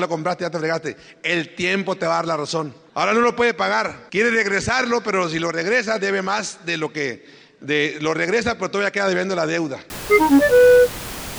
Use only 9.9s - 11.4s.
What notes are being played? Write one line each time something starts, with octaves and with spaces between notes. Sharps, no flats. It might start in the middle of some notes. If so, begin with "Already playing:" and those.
G#4
D#4
C#4
D5
B4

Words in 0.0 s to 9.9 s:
lo compraste, ya te fregaste. El tiempo te va a dar la razón. Ahora no lo puede pagar. Quiere regresarlo, pero si lo regresa debe más de lo que de, lo regresa, pero todavía queda debiendo la deuda.